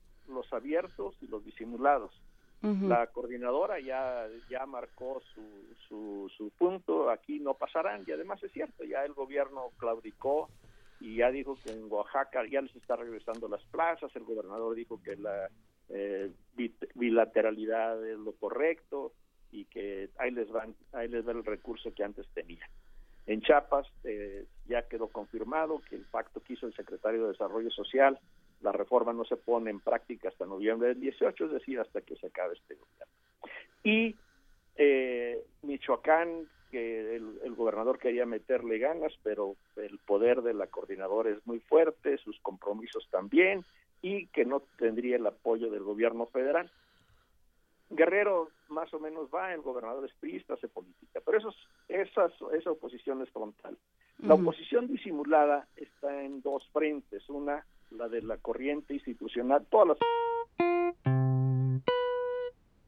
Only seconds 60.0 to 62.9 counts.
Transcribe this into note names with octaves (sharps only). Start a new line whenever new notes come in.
A#4
F4
C3
B4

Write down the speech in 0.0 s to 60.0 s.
los abiertos y los disimulados. La coordinadora ya, ya marcó su, su, punto, aquí no pasarán, y además es cierto, ya el gobierno claudicó y ya dijo que en Oaxaca ya les está regresando las plazas, el gobernador dijo que la eh, bilateralidad es lo correcto y que ahí les van ahí les va el recurso que antes tenía. En Chiapas eh, ya quedó confirmado que el pacto que hizo el secretario de Desarrollo Social la reforma no se pone en práctica hasta noviembre del 18, es decir, hasta que se acabe este gobierno. Y eh, Michoacán, que el, gobernador quería meterle ganas, pero el poder de la coordinadora es muy fuerte, sus compromisos también, y que no tendría el apoyo del gobierno federal. Guerrero más o menos va, el gobernador es priista, hace política, pero eso, esa, esa oposición es frontal. La oposición disimulada está en dos frentes, una la de la corriente institucional, todas las